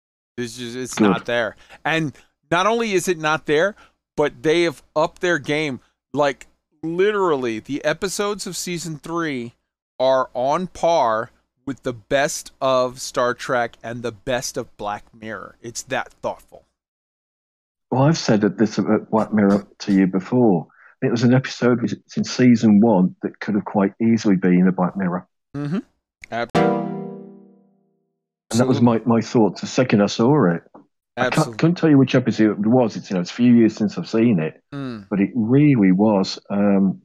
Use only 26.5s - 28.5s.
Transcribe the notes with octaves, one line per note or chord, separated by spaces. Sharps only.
E3 G3 A#3 B3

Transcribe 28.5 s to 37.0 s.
that was my, my thoughts the second I saw it. I can't, couldn't tell you which episode it was. It's you know it's a few years since I've seen it, Mm. but it really was um,